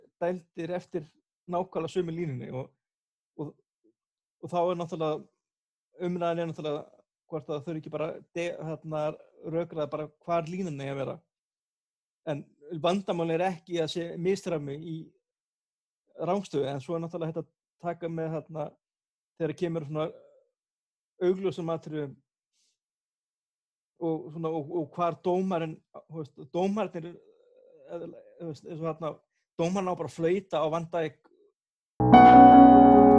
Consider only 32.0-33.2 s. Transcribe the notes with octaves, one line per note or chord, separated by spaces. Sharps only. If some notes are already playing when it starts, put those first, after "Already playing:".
Already playing: B1
B2 F#5
C#4
C#4
G#3
G#3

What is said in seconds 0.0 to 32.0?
deildir eftir nákvæmlega sömu línunni og, og, og þá er náttúrulega umræðin er náttúrulega hvort það þurfi ekki bara hérna, raugraða bara hvar línunni er að vera. En vandamáli er ekki að sé mistrami í rángstöðu en svo er náttúrulega þetta taka með hérna, þegar kemur svona augljósum aðtriðum og, svona, og, og hvar dómarinn dómarinn dómarinn á bara að flauta á vandæk